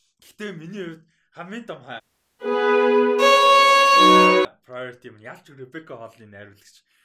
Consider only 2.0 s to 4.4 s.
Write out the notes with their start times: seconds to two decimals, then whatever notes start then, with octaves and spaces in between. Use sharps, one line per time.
2.45 B3 G#4 B4
3.20 C#5
3.96 F#3 D#4 B4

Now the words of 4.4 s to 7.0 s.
priority юм ялч Rebecca Hall-ийн найруулагч